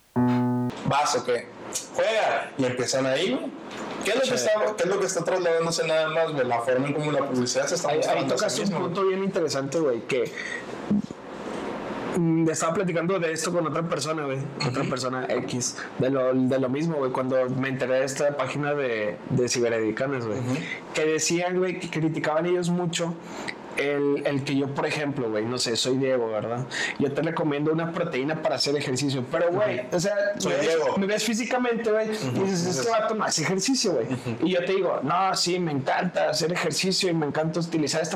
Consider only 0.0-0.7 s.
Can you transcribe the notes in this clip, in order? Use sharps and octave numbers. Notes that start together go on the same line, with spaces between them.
B2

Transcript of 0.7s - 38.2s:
¿vas o qué? Juega. Y empiezan ahí, güey. ¿Qué es, lo que está, ¿Qué es lo que está trasladándose nada más, güey? La forma en cómo la publicidad se está Ahí, ahí tocas sí un punto bien interesante, güey, que estaba platicando de esto con otra persona, güey, otra persona X, de lo, de lo mismo, güey, cuando me enteré de esta página de, de ciberedicanes, güey, que decían, güey, que criticaban ellos mucho el, el que yo, por ejemplo, güey, no sé, soy Diego, ¿verdad? Yo te recomiendo una proteína para hacer ejercicio, pero, güey, o sea, Soy me, ves, Diego. me ves físicamente, güey, y dices, este vato no hace ejercicio, güey. Y yo te digo, no, sí, me encanta hacer ejercicio y me encanta utilizar esta